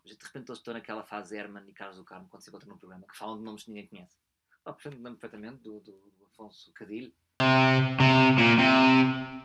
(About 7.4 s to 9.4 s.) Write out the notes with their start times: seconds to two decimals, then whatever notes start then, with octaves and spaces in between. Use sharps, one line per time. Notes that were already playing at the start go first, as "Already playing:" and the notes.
Already playing: C3
8.00 C3
8.38 A#2
8.59 C3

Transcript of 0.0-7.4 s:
De repente estou naquela fase Herman e Carlos do Carmo, quando se encontram num programa, que falam de nomes que ninguém conhece. Ah, portanto, lembro perfeitamente do, do, do Afonso Cadilho.